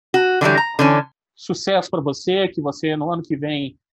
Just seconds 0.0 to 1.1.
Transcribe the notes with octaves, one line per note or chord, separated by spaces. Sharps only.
F#4
D3 E3 F#3 G3
A#5
D3 E3 C#4